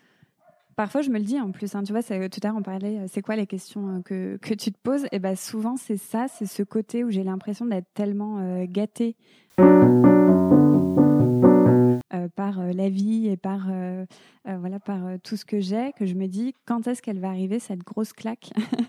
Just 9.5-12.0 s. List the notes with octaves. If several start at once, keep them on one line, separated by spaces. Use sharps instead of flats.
F#3 D4
B2
F#3 D4
F#2
D3 B3 D4
F#2
D3 B3 D4
B2
F#3 B3 D4
B2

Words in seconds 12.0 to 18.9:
par la vie et par voilà par tout ce que j'ai que je me dis quand est-ce qu'elle va arriver cette grosse claque